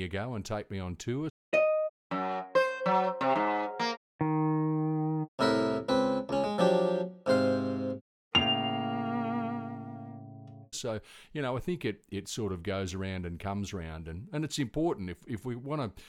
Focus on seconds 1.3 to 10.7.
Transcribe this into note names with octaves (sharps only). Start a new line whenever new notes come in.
D#5
F#2
C5
F#3
C3
G#2
A#3
D#3
C2 A2 E4 A#4 E5 F#5
C#2 C4 B4
C#2 C#4
G#3
F3 F#3 D4 G4
G#2 C3 C5 F5
A2 C#3 A#3 F7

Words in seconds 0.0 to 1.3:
a go and take me on tour.